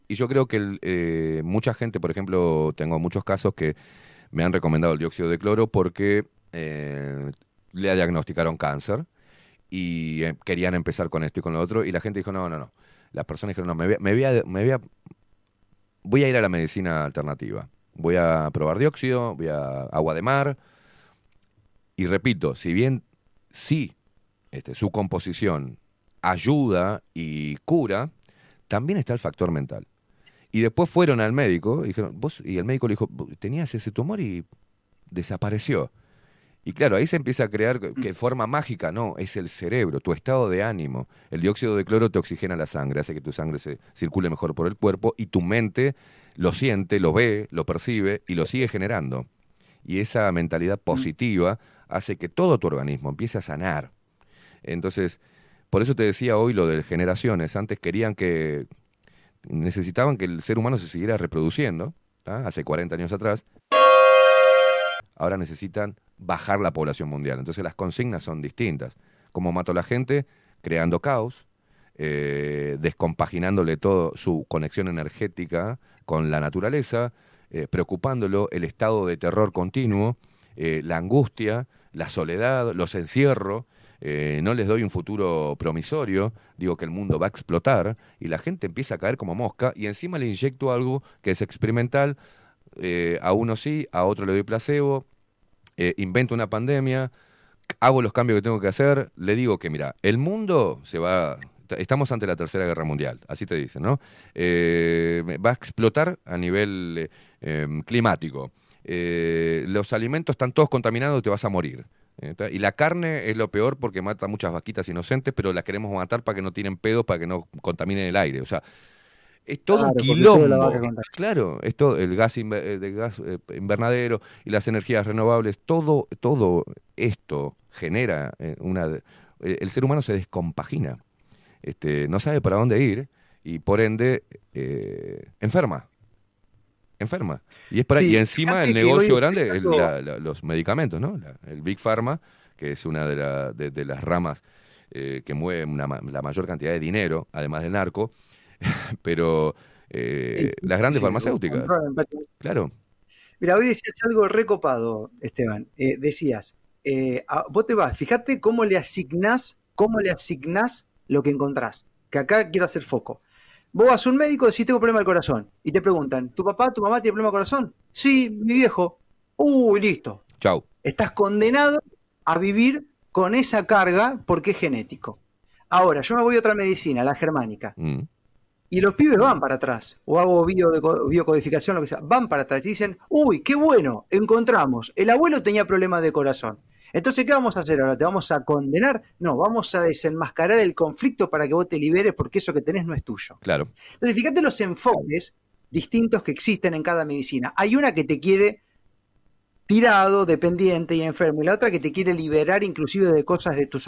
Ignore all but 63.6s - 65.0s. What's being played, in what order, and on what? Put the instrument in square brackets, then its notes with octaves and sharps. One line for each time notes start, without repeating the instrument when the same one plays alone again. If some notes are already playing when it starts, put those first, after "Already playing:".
[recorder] C5 [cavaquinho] C#5 [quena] D#5 [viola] F5 G5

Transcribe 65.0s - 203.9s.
ahora necesitan bajar la población mundial. Entonces las consignas son distintas. ¿Cómo mato a la gente? Creando caos, eh, descompaginándole todo su conexión energética con la naturaleza, eh, preocupándolo el estado de terror continuo, eh, la angustia, la soledad, los encierro, eh, no les doy un futuro promisorio, digo que el mundo va a explotar y la gente empieza a caer como mosca y encima le inyecto algo que es experimental, eh, a uno sí, a otro le doy placebo, eh, invento una pandemia, hago los cambios que tengo que hacer, le digo que mira, el mundo se va, estamos ante la tercera guerra mundial, así te dicen, ¿no? Va a explotar a nivel em, climático. Eh, los alimentos están todos contaminados, te vas a morir. Y la carne es lo peor porque mata muchas vaquitas inocentes, pero la queremos matar para que no tienen pedos, para que no contaminen el aire. O sea, es todo Claro, un quilombo. Claro, esto, el gas, inver- eh, gas eh, invernadero y las energías renovables, todo, todo esto genera una. El ser humano se descompagina, este, no sabe para dónde ir y por ende eh, enferma. Enferma. Y es para Sí, y encima el negocio grande la- la- los medicamentos, ¿no? La- el Big Pharma, que es una de, la- de- de las ramas eh, que mueve una la mayor cantidad de dinero, además del narco, pero eh, las grandes Sí, farmacéuticas. Claro. Mira, hoy decías algo recopado, Esteban. Eh, decías, eh, a- vos te vas, fíjate cómo le asignás, cómo le asignás lo que encontrás. Que acá quiero hacer foco. Vos vas a un médico y decís tengo problema del corazón. Y te preguntan, ¿tu papá, tu mamá tiene problema del corazón? Sí, mi viejo. Uy, listo. Chau. Estás condenado a vivir con esa carga porque es genético. Ahora, yo me voy a otra medicina, la germánica. Mm. Y los pibes van para atrás, o hago biodeco- biocodificación, lo que sea, van para atrás y dicen, uy, qué bueno, encontramos, el abuelo tenía problemas de corazón. Entonces, ¿qué vamos a hacer ahora? ¿Te vamos a condenar? No, vamos a desenmascarar el conflicto para que vos te liberes porque eso que tenés no es tuyo. Claro. Entonces, fíjate los enfoques distintos que existen en cada medicina. Hay una que te quiere tirado, dependiente y enfermo, y la otra que te quiere liberar inclusive de cosas de tus